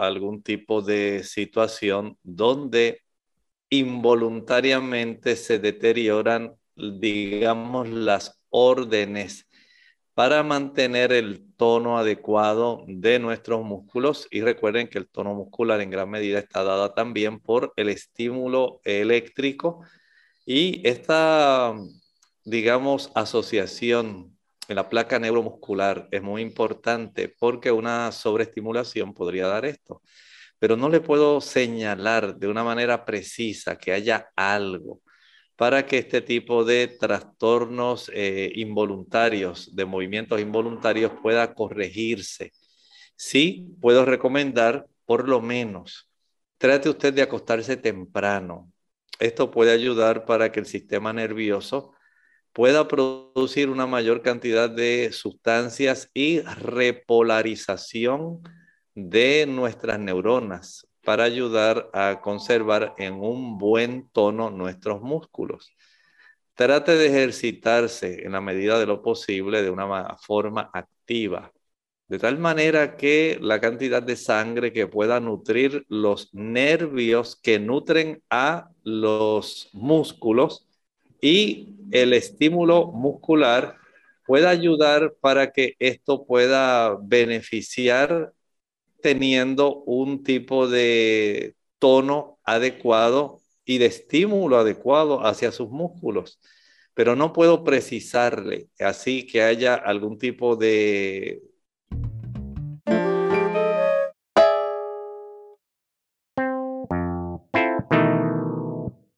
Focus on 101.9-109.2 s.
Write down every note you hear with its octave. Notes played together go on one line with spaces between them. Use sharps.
D#1
A2
B1
C#2
D3
F3 A3 D4
G4
F3 G#3 D7
A4 D#5
C#5
G#4 D5 E5
C4
F2
C4 E4 F4 A4 C5
B2 D#3 E3 A3 D#4